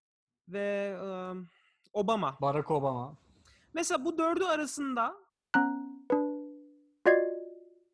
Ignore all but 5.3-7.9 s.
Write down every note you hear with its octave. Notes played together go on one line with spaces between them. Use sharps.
B3 C#4 A#5 F#6
D4 B4
F4 F#4 D5 D#5 G#6 C7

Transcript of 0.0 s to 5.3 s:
ve eee, Obama. Barack Obama. Mesela bu dördü arasında